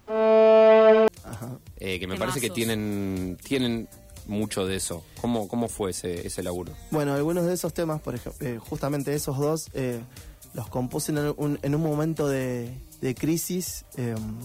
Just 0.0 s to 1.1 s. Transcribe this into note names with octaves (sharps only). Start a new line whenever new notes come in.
A3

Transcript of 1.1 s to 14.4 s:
Ajá. eh, que me Temazos. parece que tienen, tienen mucho de eso. ¿Cómo, cómo fue ese, ese laburo? Bueno, algunos de esos temas, por ejemplo, justamente esos dos, eh, los compuse en un, en un momento de, de crisis eh,